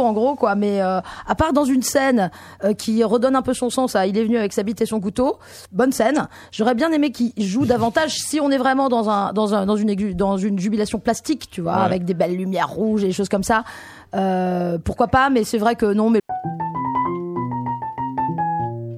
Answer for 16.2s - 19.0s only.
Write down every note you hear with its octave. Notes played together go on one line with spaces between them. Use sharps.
F#5
E3 G5
A5
C3 B5
A#5
B5
F3 C6
B2 B5
A#5
A#5
A5
C3 A#5
A5
E3
G#5
A#2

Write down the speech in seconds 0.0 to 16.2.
en gros quoi. Mais euh, à part dans une scène euh, qui redonne un peu son sens à Il est venu avec sa bite et son couteau, bonne scène. J'aurais bien aimé qu'il joue davantage si on est vraiment dans un dans un dans une aigu- dans une jubilation plastique, tu vois, Ouais. avec des belles lumières rouges et des choses comme ça. Euh, pourquoi pas Mais c'est vrai que non, mais